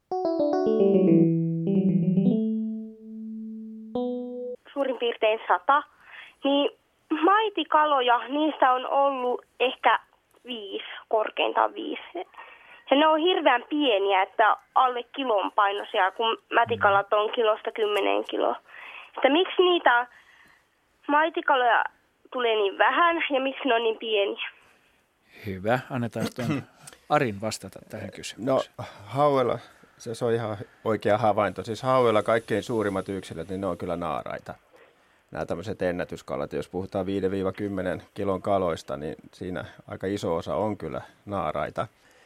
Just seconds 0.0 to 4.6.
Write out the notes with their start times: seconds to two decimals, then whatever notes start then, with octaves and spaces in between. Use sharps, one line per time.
0.11 F#4
0.25 E4
0.39 D4
0.53 F#4
0.66 A3
0.80 G3
0.94 F#3
1.07 E3
1.67 G3
1.75 F#3
1.89 E3
2.03 F#3
2.17 G3
2.25 B3
2.31 A3
3.95 B3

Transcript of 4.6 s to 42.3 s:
suurin piirtein sata, niin maitikaloja, niistä on ollut ehkä viisi, korkeintaan viisi. Ja ne on hirveän pieniä, että alle kilon painoisia, kun mätikalat on kilosta kymmenen kiloa. Että miksi niitä maitikaloja tulee niin vähän ja miksi ne on niin pieniä? Hyvä. Annetaan tuon Arin vastata tähän kysymykseen. No hauella, se on ihan oikea havainto. Siis hauella kaikkein suurimmat yksilöt, niin ne on kyllä naaraita. Nämä tämmöiset ennätyskalat, jos puhutaan 5-10 kilon kaloista, niin siinä aika iso osa on kyllä naaraita.